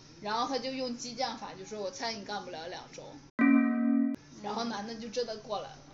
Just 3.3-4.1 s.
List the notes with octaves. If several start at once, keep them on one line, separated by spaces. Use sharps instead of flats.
A#3 C#4